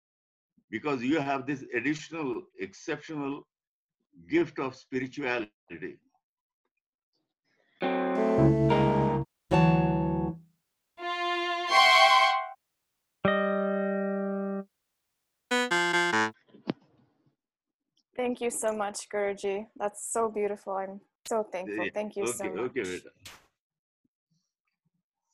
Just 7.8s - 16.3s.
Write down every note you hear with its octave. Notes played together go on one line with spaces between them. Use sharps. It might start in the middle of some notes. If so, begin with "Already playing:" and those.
F#3 C4
A3
C#2 C#3 E4
G2 G#3 A#3 A#4
D2 E3 F#3 C#5 F#5 A5
F4
E5 F#5 G5 C6 C#6
G3 D#5
B3
F3
F3
A2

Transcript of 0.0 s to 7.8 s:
Because you have this additional, exceptional gift of spirituality.